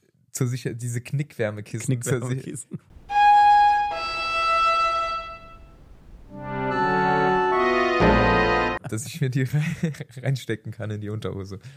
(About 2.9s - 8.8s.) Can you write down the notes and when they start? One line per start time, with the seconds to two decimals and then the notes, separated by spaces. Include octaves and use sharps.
3.11 G#5
3.93 E5
6.30 C3 G3 D4
6.71 D3 F#3 C#4 F#4 A5 E6 F#6
7.51 B3 F4 D#5 E5 C#6
8.00 A#1 A2 G#3 D4 A4 C5 B5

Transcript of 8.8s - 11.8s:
dass ich mir die rein- reinstecken kann in die Unterhose.